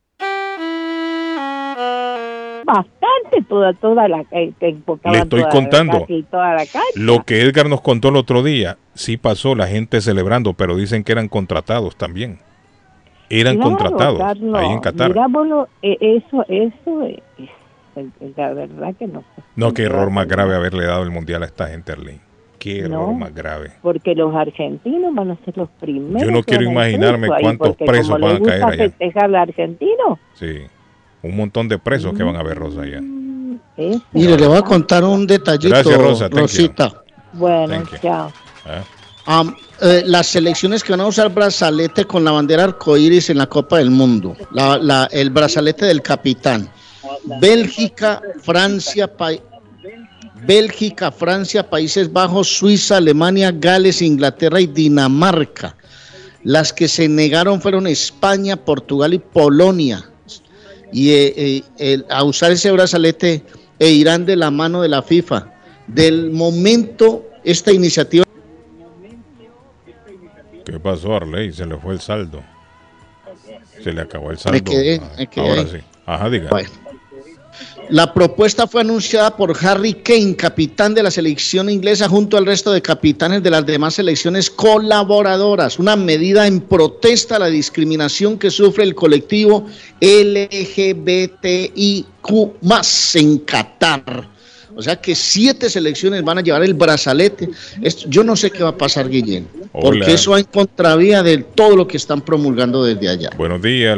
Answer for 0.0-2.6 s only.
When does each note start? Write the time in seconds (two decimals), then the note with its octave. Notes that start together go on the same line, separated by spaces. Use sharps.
0.20 G4
0.59 E4
1.38 C#4
1.76 B3
2.15 A#3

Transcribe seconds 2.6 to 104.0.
bastante toda, toda la que, enfocaban Le estoy toda- contando. casi toda la calle. Lo que Edgar nos contó el otro día, sí pasó la gente celebrando, pero dicen que eran contratados también. Eran Claro, contratados Carlos, ahí en Qatar. mirámoslo, eh, eso, eso es, es- la verdad que no. No, qué error más grave haberle dado el mundial a esta gente, Arlene. Qué error No. más grave. Porque los argentinos van a ser los primeros. Yo no quiero van a ir imaginarme cuántos presos van a caer gusta allá. festejar al argentino. Sí. Un montón de presos que van a ver Rosa allá. Mire, le voy a contar un detallito, Gracias, Rosa. Rosita. Bueno, chao. Ah. Am, eh, las selecciones que van a usar brazalete con la bandera arcoíris en la Copa del Mundo, la- la- el brazalete del capitán. Bélgica, Francia, Pa- Bélgica, Francia, Países Bajos, Suiza, Alemania, Gales, Inglaterra y Dinamarca. Las que se negaron fueron España, Portugal y Polonia. Y eh, eh, a usar ese brazalete e irán de la mano de la FIFA. Del momento, esta iniciativa ¿Qué pasó, Arley? Se le fue el saldo. Se le acabó el saldo. Me quedé, Ah, me quedé Ahora sí. Ajá, diga. Bueno. La propuesta fue anunciada por Harry Kane, capitán de la selección inglesa, junto al resto de capitanes de las demás selecciones colaboradoras. Una medida en protesta a la discriminación que sufre el colectivo LGBTIQ en Qatar. O sea que siete selecciones van a llevar el brazalete. Esto- yo no sé qué va a pasar, Guillén, Hola. porque eso va en contravía de todo lo que están promulgando desde allá. Buenos días,